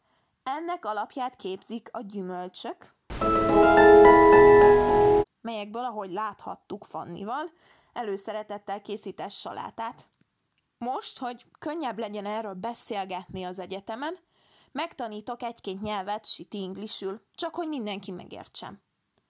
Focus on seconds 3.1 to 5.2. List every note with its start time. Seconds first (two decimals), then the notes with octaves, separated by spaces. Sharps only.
3.21 A2 E5
3.35 E5
3.49 E3 G#3 E5
3.63 F5
3.77 A2 A5
4.05 E3 G#3 B5
4.32 B2 A5
4.61 G#3 G#5
4.88 B2 A5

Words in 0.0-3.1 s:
Ennek alapját képzik a gyümölcsök,